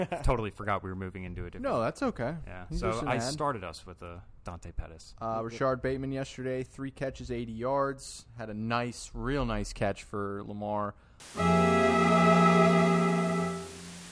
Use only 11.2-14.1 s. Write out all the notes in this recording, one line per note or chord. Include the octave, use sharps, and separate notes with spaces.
F2 A#3 G4 G#4 E5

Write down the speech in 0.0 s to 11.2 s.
totally forgot we were moving into a different. No, that's okay. Yeah. He's So an I ad. started us with a Dante Pettis. Uh, Rashod Bateman yesterday, three catches, 80 yards. Had a nice, real nice catch for Lamar.